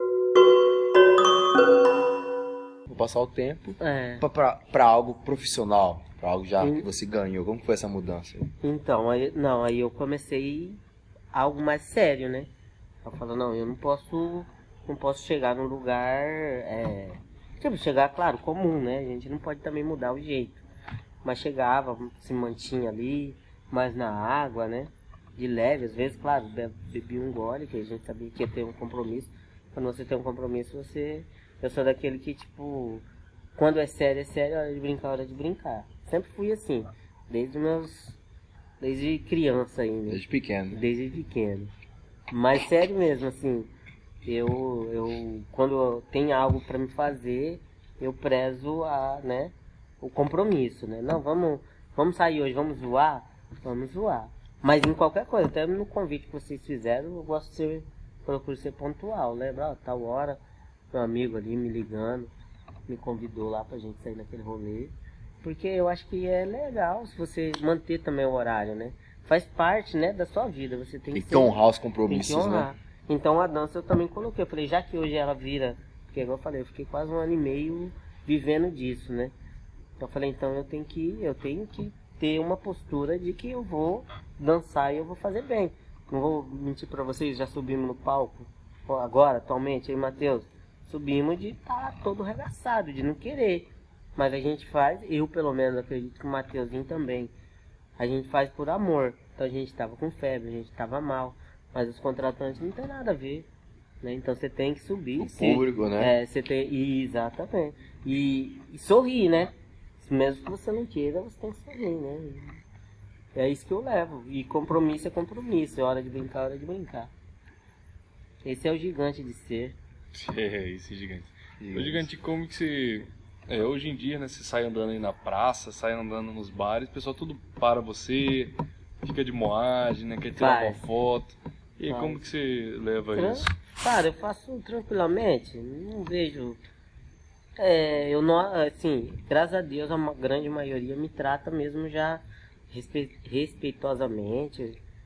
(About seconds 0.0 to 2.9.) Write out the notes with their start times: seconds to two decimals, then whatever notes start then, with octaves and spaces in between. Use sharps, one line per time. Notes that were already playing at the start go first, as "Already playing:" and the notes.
Already playing: F#4 B4
0.36 F#4 B4 C#6
0.95 F#4 C#5 B5
1.18 D#6
1.25 C#6
1.55 C#4 B4
1.85 B5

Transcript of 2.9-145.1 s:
Pra passar o tempo, É. pra algo profissional, pra algo já que você ganhou. Como que foi essa mudança? Então, aí, não, aí eu comecei algo mais sério, né? Eu falo, não, eu não posso, não posso chegar num lugar, é, tipo, chegar, claro, comum, né? A gente não pode também mudar o jeito. Mas chegava, se mantinha ali, mais na água, né? De leve, às vezes, claro, be- bebia um gole, que a gente sabia que ia ter um compromisso. Quando você tem um compromisso, você... Eu sou daquele que, tipo, quando é sério, é sério, hora de brincar, hora de brincar. Sempre fui assim, desde meus... Desde criança ainda Desde pequeno. né? desde pequeno. Mas sério mesmo, assim, eu, eu quando tem algo pra me fazer, eu prezo a, né, o compromisso, né? Não, vamos, vamos sair hoje, vamos zoar? Vamos zoar. Mas em qualquer coisa, até no convite que vocês fizeram, eu gosto de ser, procuro ser pontual, lembra? Ó, tal hora, meu amigo ali me ligando, me convidou lá pra gente sair naquele rolê. Porque eu acho que é legal se você manter também o horário, né? Faz parte, né, da sua vida. Você tem Tem que que honrar os tem que compromissos, né? honrar. Então a dança eu também coloquei. Eu falei, já que hoje ela vira, porque igual eu falei, eu fiquei quase um ano e meio vivendo disso, né? Então eu falei, então eu tenho que, eu tenho que ter uma postura de que eu vou dançar e eu vou fazer bem. Não vou mentir pra vocês, já subimos no palco agora, atualmente, aí Matheus, subimos de estar tá todo regaçado, de não querer. Mas a gente faz, eu pelo menos acredito que o Mateuzinho também. A gente faz por amor. Então a gente tava com febre, a gente tava mal. Mas os contratantes não tem nada a ver. Né? Então você tem que subir. O se- público, né? É, você tem. Exatamente. E, e sorrir, né? Mesmo que você não queira, você tem que sorrir, né? É isso que eu levo. E compromisso é compromisso. É hora de brincar, é hora de brincar. Esse é o gigante de ser. É, esse gigante. Gigante. O gigante, como que você. É, hoje em dia, né? Você sai andando aí na praça, sai andando nos bares, o pessoal tudo para você, fica de moagem, né? Quer tirar Vai. uma foto. E aí, como que você leva Tran- isso? Cara, eu faço tranquilamente, não vejo. É, eu não, assim, graças a Deus a grande maioria me trata mesmo já respe- respeitosamente.